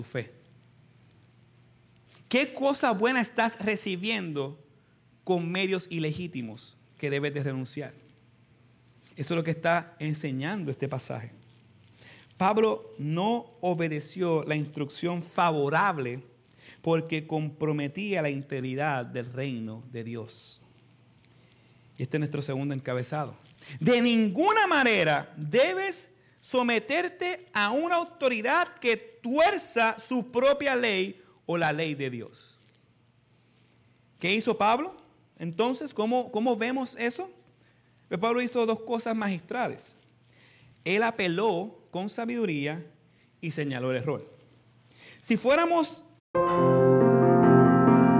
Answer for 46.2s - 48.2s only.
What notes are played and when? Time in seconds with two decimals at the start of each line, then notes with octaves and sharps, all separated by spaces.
46.35 F3 C5
46.57 C3
46.78 C3
47.00 A#3
47.22 F3
47.43 C3
47.65 C3
47.87 A#3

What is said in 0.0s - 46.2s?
fe? ¿Qué cosa buena estás recibiendo con medios ilegítimos que debes de renunciar? Eso es lo que está enseñando este pasaje. Pablo no obedeció la instrucción favorable porque comprometía la integridad del reino de Dios. Y este es nuestro segundo encabezado. De ninguna manera debes someterte a una autoridad que tuerza su propia ley o la ley de Dios. ¿Qué hizo Pablo? Entonces, ¿cómo, cómo vemos eso? Pues Pablo hizo dos cosas magistrales. Él apeló con sabiduría y señaló el error. Si fuéramos